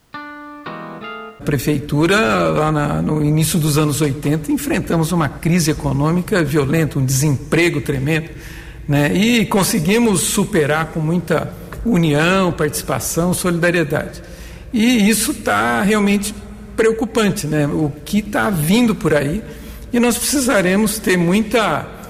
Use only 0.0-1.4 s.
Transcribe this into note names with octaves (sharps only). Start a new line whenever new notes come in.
D4
E3 G3 G#3 A#3 B3 F#4
A3 G#4 F5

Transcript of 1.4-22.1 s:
prefeitura, lá na, no início dos anos 80, enfrentamos uma crise econômica violenta, um desemprego tremendo. Né? E conseguimos superar com muita união, participação, solidariedade. E isso está realmente preocupante, né? o que está vindo por aí. E nós precisaremos ter muita